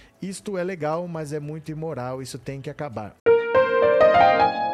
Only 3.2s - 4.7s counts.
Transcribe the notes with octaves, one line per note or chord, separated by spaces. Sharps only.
A#4
C5
D5
D#5
F5
G5
G#5